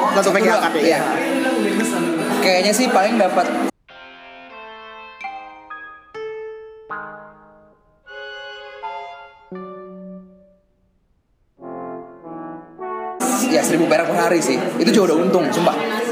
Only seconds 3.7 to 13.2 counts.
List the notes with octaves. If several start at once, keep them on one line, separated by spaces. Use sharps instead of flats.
C3 C4 F4
A3 C5
G#2 D#4 G5 D7
D#2 D#6 G#6
A4
D#3 G#3
G#4 C5 C#5 F#6
F5 A5 B5 D#6
F#3 D5
C3 F3 A3 C#4 F4
B1 E3
A3 F#4